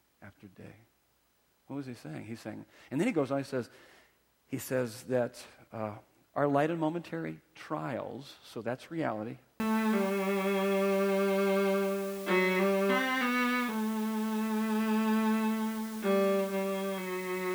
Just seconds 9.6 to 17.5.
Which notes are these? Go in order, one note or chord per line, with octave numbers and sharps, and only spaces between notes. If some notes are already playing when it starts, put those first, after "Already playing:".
Already playing: A3
G3
F#3
G3
C4
B3
A3
G3
G3
F#3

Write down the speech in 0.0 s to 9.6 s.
after day. What was he saying? He's saying, and then he goes on, he says, he says that uh, our light and momentary trials, so that's reality,